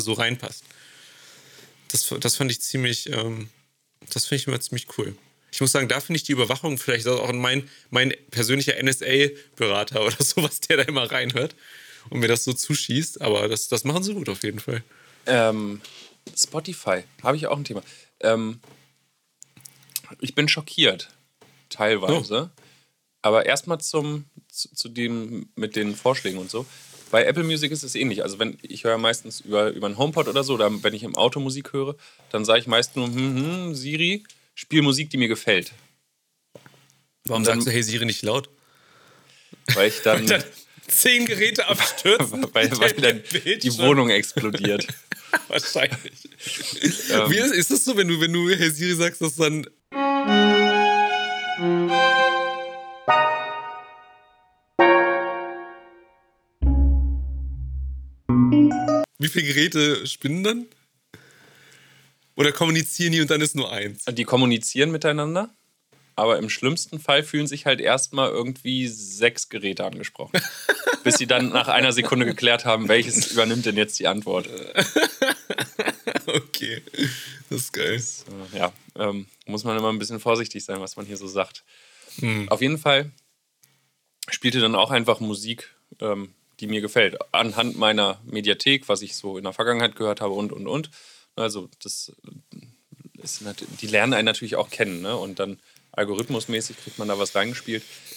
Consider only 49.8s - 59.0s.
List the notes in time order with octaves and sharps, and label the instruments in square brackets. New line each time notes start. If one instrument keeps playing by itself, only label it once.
[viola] C#4
G#3 F#5
G#5
F#5
F3
C5 G5
[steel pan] D#5 F#5 A#5 D#6
F4 C#5 G5 A#5 C#6
[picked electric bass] C2 C#4
[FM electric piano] B2
D4
F#5
D#5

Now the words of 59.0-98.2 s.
wie viele Geräte spinnen dann? Oder kommunizieren die und dann ist nur eins? Die kommunizieren miteinander, aber im schlimmsten Fall fühlen sich halt erstmal irgendwie sechs Geräte angesprochen. bis sie dann nach einer Sekunde geklärt haben, welches übernimmt denn jetzt die Antwort. okay, das ist geil. So, ja, ähm, muss man immer ein bisschen vorsichtig sein, was man hier so sagt. Hm. Auf jeden Fall spielte dann auch einfach Musik, ähm, die mir gefällt. Anhand meiner Mediathek, was ich so in der Vergangenheit gehört habe und, und, und. Also das ist die lernen einen natürlich auch kennen. Ne? Und dann algorithmusmäßig kriegt man da was reingespielt.